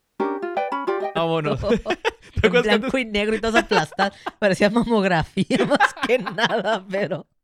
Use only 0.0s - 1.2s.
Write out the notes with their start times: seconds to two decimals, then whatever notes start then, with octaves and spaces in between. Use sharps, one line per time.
0.20 C#4 D4 G4 A#4
0.42 F4
0.57 B4 D5 G5
0.72 C#4 B5
0.87 F4 G4 D5
1.00 G4 D#5 G5